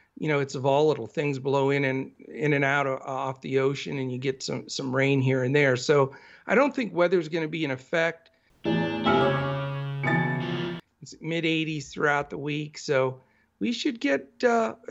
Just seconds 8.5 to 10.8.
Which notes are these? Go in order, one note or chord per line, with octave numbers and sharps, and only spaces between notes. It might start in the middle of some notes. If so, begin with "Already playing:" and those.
E2 A2 D4
F1 C3 E4 G4 G#5 E6 F6 C#7
C#3 C#5 D6
B2 E3 A6 C#7
F3 B3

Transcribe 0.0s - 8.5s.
you know, it's volatile. Things blow in and in and out of, off the ocean, and you get some some rain here and there. So I don't think weather's going to be in effect.